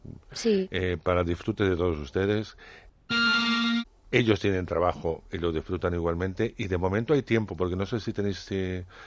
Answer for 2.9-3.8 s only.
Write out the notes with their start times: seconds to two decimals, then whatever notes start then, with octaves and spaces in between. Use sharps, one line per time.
3.11 A#3 F6
3.27 A3
3.33 A#3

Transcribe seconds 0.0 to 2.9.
Sí. eh, para el disfrute de todos ustedes.